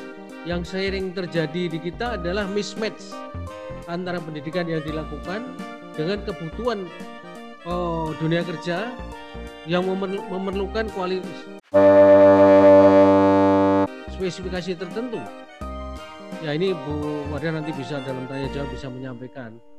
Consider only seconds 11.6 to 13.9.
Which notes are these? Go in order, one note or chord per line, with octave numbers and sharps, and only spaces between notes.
G2 D5